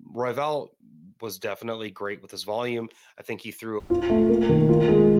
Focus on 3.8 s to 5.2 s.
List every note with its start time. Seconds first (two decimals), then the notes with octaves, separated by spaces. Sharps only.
3.90 F4
4.10 A3
4.29 A#3
4.49 D#3
4.69 F4
4.88 G#3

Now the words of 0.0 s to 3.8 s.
Royval was definitely great with his volume. I think he threw